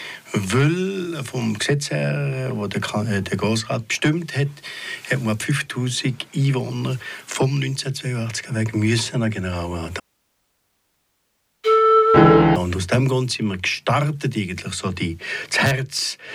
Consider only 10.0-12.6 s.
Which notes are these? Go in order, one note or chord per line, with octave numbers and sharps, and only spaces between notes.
A4
C#2 D3 E3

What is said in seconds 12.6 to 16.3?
Und aus diesem Grund sind wir gestartet, eigentlich so die, das Herz